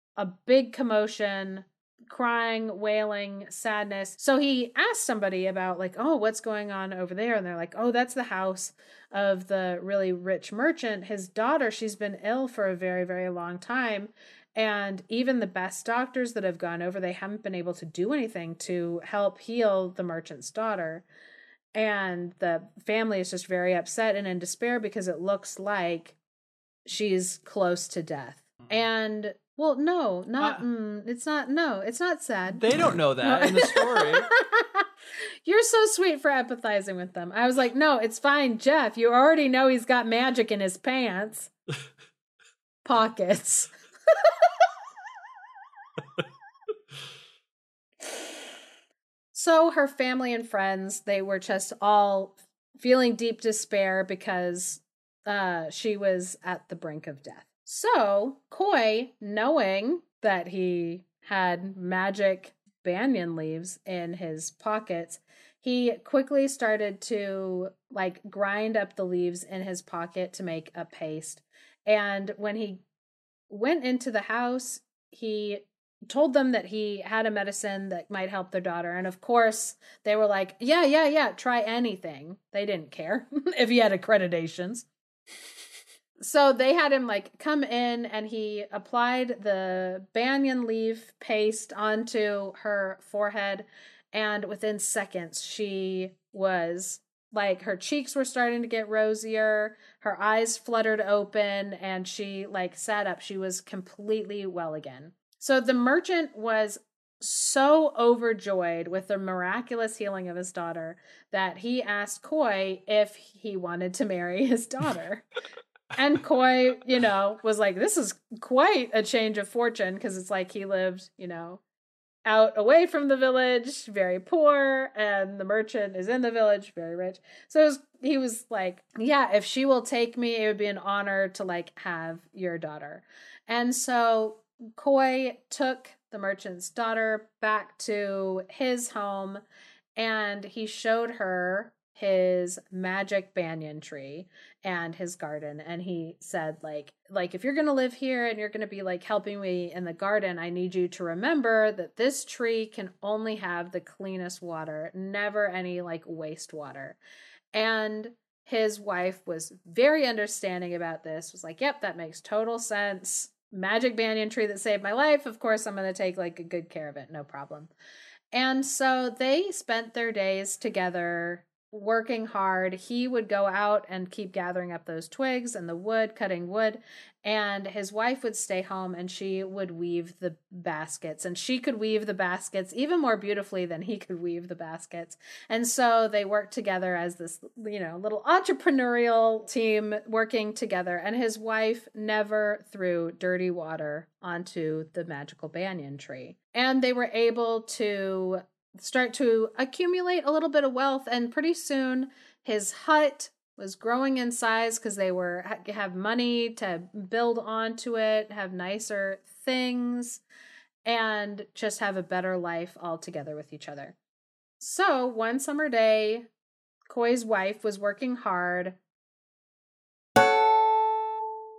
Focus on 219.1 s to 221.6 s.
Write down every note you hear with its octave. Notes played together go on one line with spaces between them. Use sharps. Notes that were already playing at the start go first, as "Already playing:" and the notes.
A4 C#5 F#5